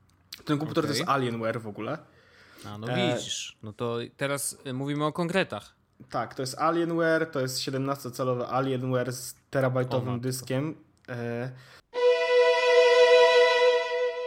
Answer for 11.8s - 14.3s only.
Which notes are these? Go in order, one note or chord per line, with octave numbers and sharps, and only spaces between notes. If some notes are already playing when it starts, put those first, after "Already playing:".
B4 E5